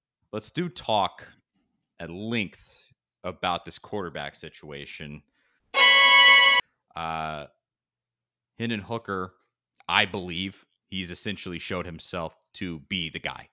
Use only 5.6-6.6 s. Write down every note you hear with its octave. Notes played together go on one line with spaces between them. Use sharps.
C#5 B5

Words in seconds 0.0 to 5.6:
let's do talk at length about this quarterback situation.